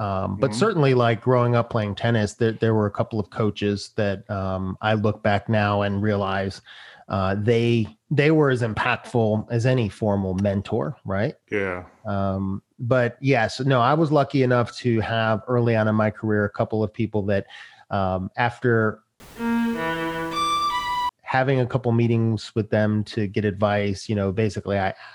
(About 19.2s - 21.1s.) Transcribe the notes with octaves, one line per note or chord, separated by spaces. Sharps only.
A#3
E3
D6
B5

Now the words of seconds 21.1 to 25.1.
having a couple meetings with them to get advice, you know, basically I